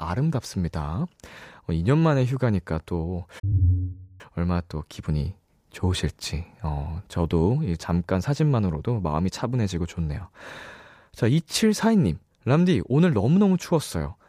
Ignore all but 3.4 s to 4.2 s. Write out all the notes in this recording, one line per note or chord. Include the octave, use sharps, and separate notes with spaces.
G2
F#2
F2
F#2